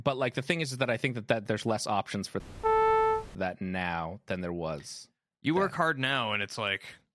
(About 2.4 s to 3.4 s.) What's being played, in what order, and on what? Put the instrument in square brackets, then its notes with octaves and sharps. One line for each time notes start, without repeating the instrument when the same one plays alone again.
[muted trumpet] A4